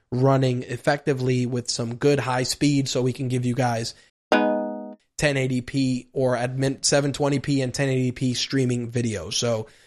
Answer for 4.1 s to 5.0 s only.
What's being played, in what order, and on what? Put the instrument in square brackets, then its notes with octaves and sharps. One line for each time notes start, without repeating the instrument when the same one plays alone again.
[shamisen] G#3 B3 D#4